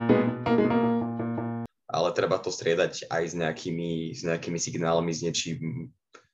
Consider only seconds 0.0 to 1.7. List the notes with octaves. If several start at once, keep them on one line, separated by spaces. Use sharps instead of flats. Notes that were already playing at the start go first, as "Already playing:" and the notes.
Already playing: A#2
B2 G#3 B3
B2
B2 A#3
G#3
B2
A#3
A#2
A#2
A#2
A#2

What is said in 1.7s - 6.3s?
ale treba to striedať aj s nejakými, s nejakými signálmi, s niečím,